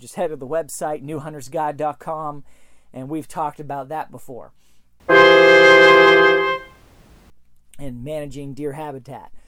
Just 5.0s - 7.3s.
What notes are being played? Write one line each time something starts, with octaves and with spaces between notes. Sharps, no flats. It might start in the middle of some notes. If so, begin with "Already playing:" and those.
E3 F3 G4 G#4 C5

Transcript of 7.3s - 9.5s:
and managing deer habitat.